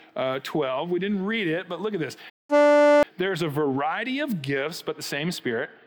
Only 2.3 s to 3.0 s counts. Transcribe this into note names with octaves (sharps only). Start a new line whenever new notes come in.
D4